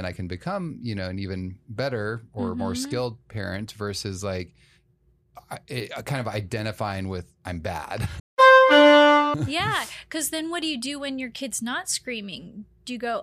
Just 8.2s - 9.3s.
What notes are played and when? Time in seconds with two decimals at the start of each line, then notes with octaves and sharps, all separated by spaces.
8.39 C5
8.70 D4